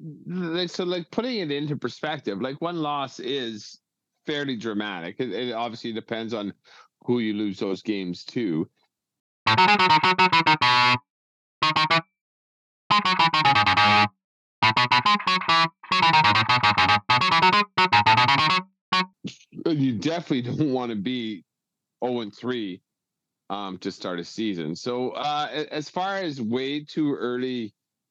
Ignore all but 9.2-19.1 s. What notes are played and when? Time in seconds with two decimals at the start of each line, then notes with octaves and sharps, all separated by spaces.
9.47 A2
9.58 F#3
9.68 G#3
9.79 F#3
9.90 D#3
10.04 F#3
10.19 F#3
10.33 E3
10.47 D#3
10.62 B2
11.63 D#3
11.77 D#3
11.91 E3
12.91 G#3
13.05 F#3
13.20 E3
13.34 D#3
13.45 C#3
13.55 G#2
13.66 F#2
13.77 G#2
14.63 A2
14.77 B2
14.92 B2
15.06 G#3
15.27 F#3
15.49 E3
15.92 F#3
16.02 E3
16.13 D#3
16.24 G#2
16.35 A2
16.49 B2
16.63 G#2
16.78 F#2
16.89 G#2
17.10 B2
17.21 F#3
17.32 E3
17.42 F#3
17.54 G#3
17.78 F#3
17.93 G#2
18.06 A2
18.17 B2
18.28 C#3
18.39 D#3
18.50 F#3
18.93 F#3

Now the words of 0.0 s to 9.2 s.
like so, like putting it into perspective, like one loss is fairly dramatic. It, it obviously depends on who you lose those games to.